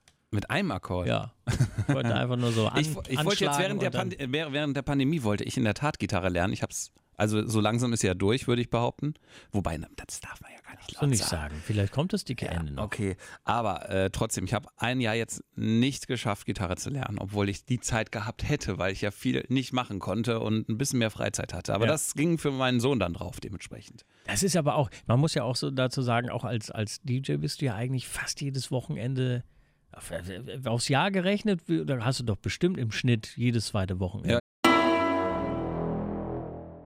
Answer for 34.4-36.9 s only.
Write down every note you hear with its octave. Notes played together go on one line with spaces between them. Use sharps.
F#2 E4
E1